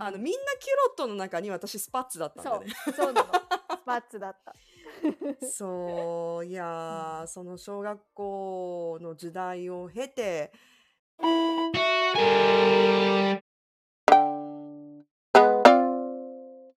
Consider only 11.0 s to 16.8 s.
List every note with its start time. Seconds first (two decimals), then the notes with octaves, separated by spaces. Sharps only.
11.21 E4 B5
11.75 F#4 E5
12.15 G3 A4 A#4 G#5
14.08 D3 G5
15.35 G#3 B3 B4
15.65 C4 F4 D5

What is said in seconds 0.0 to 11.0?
あの、みんなキュロットの中に私スパッツだったんたそう。だよね。そうなの。スパッツだった。そう、いやー、その小学校の時代を経て、